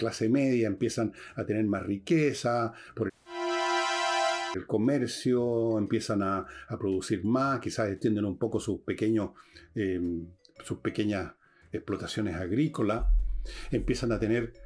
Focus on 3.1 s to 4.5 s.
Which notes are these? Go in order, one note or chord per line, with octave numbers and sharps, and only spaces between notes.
F4 E5 G5 B5